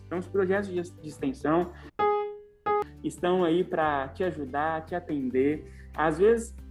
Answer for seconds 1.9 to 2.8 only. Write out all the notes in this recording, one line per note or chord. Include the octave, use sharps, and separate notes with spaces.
G#4
G#4